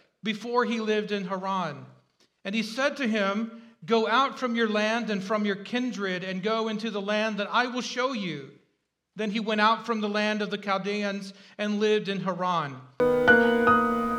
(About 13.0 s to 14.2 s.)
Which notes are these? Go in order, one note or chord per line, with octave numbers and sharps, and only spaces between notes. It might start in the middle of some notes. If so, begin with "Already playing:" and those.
Already playing: D#3 B3
A#3 F#6
A#3 D#6